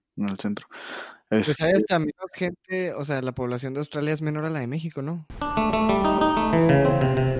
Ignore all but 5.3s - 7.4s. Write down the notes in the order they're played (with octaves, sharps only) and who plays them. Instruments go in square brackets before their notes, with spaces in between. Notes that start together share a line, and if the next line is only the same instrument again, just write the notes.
[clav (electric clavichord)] D4
A3
A3
G3
D#4
D#4
A3
E3
C#3
C4
C3
C3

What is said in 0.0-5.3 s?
en el centro. Pues Este, hasta menos gente, o sea, la población de Australia es menor a la de México, ¿no?